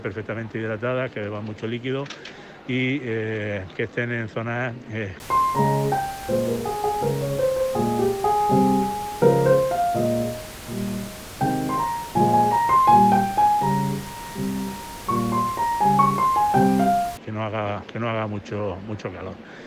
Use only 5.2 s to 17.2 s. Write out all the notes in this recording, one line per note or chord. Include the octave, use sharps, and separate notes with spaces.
C6
C#3 G#3 A#5
G5
A#2 G#3 C5
A#4
G#4
G#4
C#3 G#3 A#4
C#5
C5
C5
A#2 G#3 G#4
G4
G#4
C3 G3
C#3 F3 G#3 A#4
C5
F5
A#2 G#3 D#5
A#2 G3
C3 D#3 G#3 G5
C6
A#5
A#2 F3 G#3 G#5
G#5
A#5
C6
A#2 G3 G#5
G5
G#5
C#3 G3 A#5
C3 G3
A#2 G3 C#6
C6
A#5
C#3 G3 G#5
C#6
C6
G#5
C3 G3 G5
F5